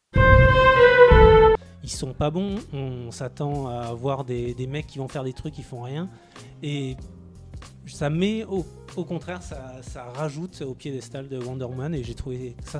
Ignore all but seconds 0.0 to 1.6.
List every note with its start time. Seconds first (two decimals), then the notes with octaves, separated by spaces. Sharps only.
0.15 B2 C5
0.32 C3
0.48 C5
0.79 B4
1.11 D3 A4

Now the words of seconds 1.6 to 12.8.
ils sont pas bons. On s'attend à avoir des, des mecs qui vont faire des trucs qui font rien, et ça met au, au contraire, ça, ça rajoute au piédestal de Wonder Woman, et j'ai trouvé que ça